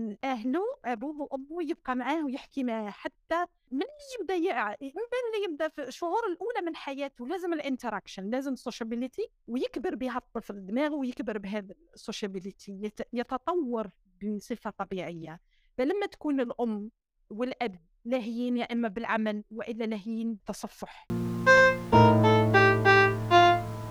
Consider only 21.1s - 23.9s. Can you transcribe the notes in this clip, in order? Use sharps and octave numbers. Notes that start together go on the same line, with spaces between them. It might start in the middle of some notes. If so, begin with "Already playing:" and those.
Already playing: A#2 F3
C5
A2 A3 D#4 A#4
A4
G4
G4
F4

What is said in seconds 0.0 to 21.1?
اهله أبوه وأمه يبقى معاه ويحكي معاه حتى من اللي يبدأ من اللي يبدأ في الشهور الأولى من حياته. لازم ال interaction لازم ال sociability ويكبر بها الطفل دماغه ويكبر بهذا ال sociability يت- يتطور بصفة طبيعية. فلما تكون الأم والأب لاهيين يا إما بالعمل وإلا لاهيين بالتصفح.